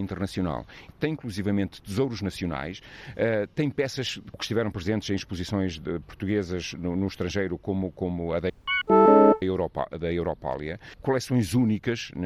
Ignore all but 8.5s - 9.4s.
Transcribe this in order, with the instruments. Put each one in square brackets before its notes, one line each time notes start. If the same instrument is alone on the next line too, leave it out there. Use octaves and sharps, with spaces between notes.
[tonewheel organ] C#6 F#6
[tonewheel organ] G3 E4 [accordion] A4
[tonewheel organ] G#3 C#4 D#4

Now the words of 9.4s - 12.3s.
Europa, da Europália, coleções únicas